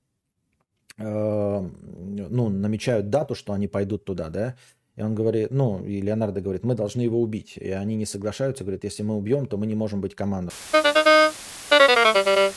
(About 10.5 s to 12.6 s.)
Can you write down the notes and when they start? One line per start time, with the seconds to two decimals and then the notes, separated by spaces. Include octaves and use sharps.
10.74 D#4
10.84 D4
10.95 D#4
11.06 D#4
11.72 D4
11.80 C#4
11.88 B3
11.96 A#3
12.05 A3
12.15 G3
12.26 G3
12.36 G3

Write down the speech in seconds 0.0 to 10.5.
э, ну, намечают дату, что они пойдут туда, да, и он говорит, ну, и Леонардо говорит, мы должны его убить. И они не соглашаются, говорят, если мы убьем, то мы не можем быть командой.